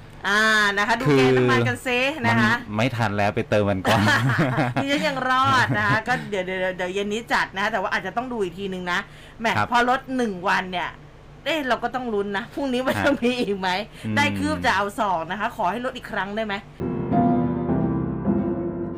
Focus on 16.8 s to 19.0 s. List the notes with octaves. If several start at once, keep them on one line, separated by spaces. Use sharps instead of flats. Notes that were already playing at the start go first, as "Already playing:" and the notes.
Already playing: E1 D2 C3 F3 B3
E2 C3 G3 B3 F4
C2 C3 E3 A3 C4
G1 G2 F3 C4 E4
D3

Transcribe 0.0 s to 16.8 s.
อ่านะคะดูคือเกณฑ์น้ำมันกันซินะคะมันไม่ทันแล้วไปเติมมันก่อนดิฉันยังรอดนะคะก็เดี๋ยวเดี๋ยวเดี๋ยวเย็นนี้จัดนะแต่ว่าอาจจะต้องดูอีกทีนึงนะแหมครับพอลดหนึ่งวันเนี่ยเอ๊ะเราก็ต้องลุ้นนะพรุ่งนี้มันฮะจะมีอีกไหมอืมได้คืบจะเอาสองนะคะ ขอให้ลดอีกครั้งได้ไหม